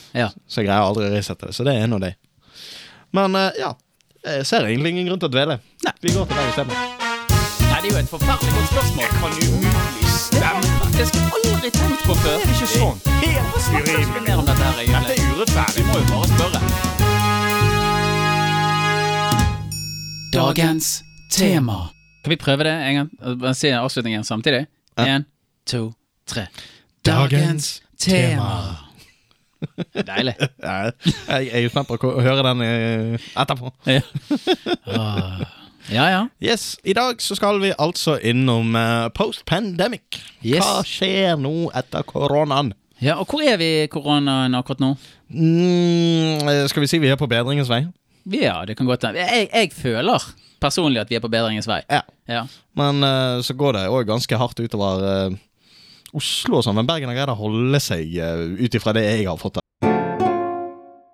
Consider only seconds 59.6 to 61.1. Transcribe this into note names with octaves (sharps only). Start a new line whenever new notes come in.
C#3 F3 A3 D4 F#4
F#4
C#4 F4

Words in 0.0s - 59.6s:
ja. Så jeg greier aldri å resette det. Så det er nå det. Men eh, ja. Jeg ser egentlig ingen grunn til å dvele. Nei. Vi går til deg isteden. Nei, det er jo et forferdelig godt spørsmål. kan umulig stemme. Faktisk aldri tenkt på før. Det er ikke sånn. Helt Urimelig. dette Dette er urettferdig. Vi må jo bare spørre. Dagens tema. Kan vi prøve det en gang? Bare Si avslutningen samtidig. Ja. En, to, tre. Dagens tema. Deilig. Jeg jeg er spent på å høre den eh, etterpå. Ja. Ah. ja, ja. Yes, I dag så skal vi altså innom eh, post-pandemic. Yes. Hva skjer nå etter koronaen? Ja, Og hvor er vi i koronaen akkurat nå? Mm, eh, skal vi si vi er på bedringens vei? Ja, det kan godt hende. Jeg, jeg føler personlig at vi er på bedringens vei. Ja. Ja. Men uh, så går det òg ganske hardt utover uh, Oslo og sånn. Men Bergen har greid å holde seg uh, ut ifra det jeg har fått